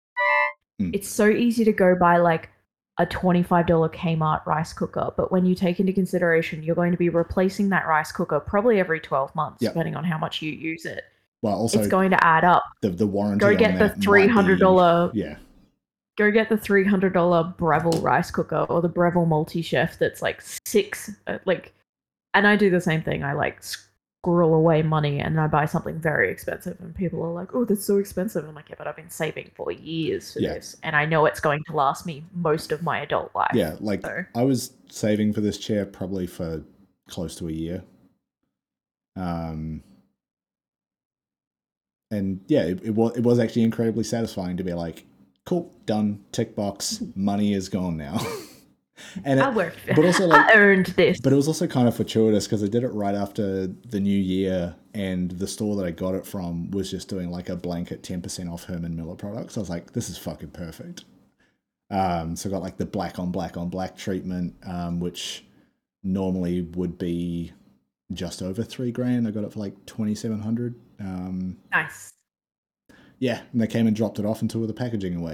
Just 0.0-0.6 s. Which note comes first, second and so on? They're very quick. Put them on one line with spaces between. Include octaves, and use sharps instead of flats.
B5 D5 C6 A5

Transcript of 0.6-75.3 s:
mm. it's so easy to go buy like a $25 Kmart rice cooker. But when you take into consideration, you're going to be replacing that rice cooker probably every 12 months, yep. depending on how much you use it. Well, also, it's going to add up. The, the warranty. Go get the $300. Be, yeah. Go get the $300 Breville rice cooker or the Breville multi chef that's like six, uh, like, and I do the same thing. I like squirrel away money and I buy something very expensive and people are like, oh, that's so expensive. I'm like, yeah, but I've been saving for years for yeah. this and I know it's going to last me most of my adult life. Yeah, like so. I was saving for this chair probably for close to a year. Um, and yeah, it, it was it was actually incredibly satisfying to be like, cool, done, tick box, money is gone now. and it, I worked. But also, like, I earned this. But it was also kind of fortuitous because I did it right after the new year, and the store that I got it from was just doing like a blanket ten percent off Herman Miller products. I was like, this is fucking perfect. Um, so I got like the black on black on black treatment, um, which normally would be just over three grand. I got it for like twenty seven hundred. Um, nice. Yeah, and they came and dropped it off and took the packaging away.